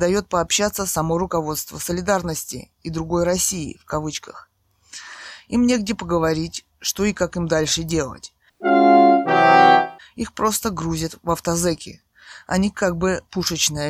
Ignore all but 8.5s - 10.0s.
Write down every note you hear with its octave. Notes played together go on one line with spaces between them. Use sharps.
G#3 C#4 F4 F#4 F5
C3 E3 F#3 G4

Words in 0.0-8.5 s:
дает пообщаться само руководство солидарности и другой России, в кавычках. Им негде поговорить, что и как им дальше делать.